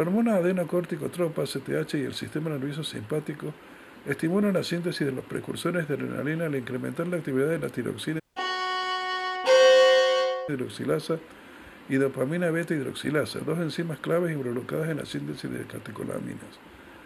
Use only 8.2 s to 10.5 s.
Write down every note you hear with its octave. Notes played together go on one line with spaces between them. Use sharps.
F#4
F#4 C5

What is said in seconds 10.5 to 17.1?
hidroxilasa y dopamina beta hidroxilasa, dos enzimas claves involucradas en la síntesis de catecolaminas.